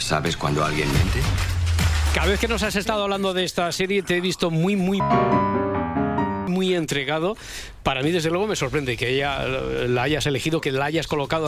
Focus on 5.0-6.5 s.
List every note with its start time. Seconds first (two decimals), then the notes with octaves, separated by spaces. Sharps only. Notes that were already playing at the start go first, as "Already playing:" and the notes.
Already playing: C#2 B5
5.10 B2 G3 A#3 C#6
5.32 G2 B5
5.53 G3 C#4
5.74 E2
5.96 C#3 G#3
6.18 G2 A#5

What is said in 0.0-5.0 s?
¿Sabes cuando alguien miente? Cada vez que nos has estado hablando de esta serie te he visto muy, muy,